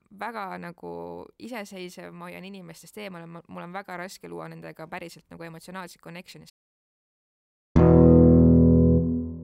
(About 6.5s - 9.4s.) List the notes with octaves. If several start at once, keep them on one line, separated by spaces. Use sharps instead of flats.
E2 B2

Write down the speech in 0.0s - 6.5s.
väga nagu iseseisev, ma hoian inimestest eemale, mul on väga raske luua nendega päriselt nagu emotsionaalset connection'i,